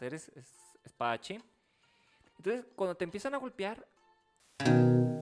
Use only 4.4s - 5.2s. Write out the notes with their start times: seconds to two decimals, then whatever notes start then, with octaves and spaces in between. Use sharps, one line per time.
4.60 C#3
4.65 B2 D#3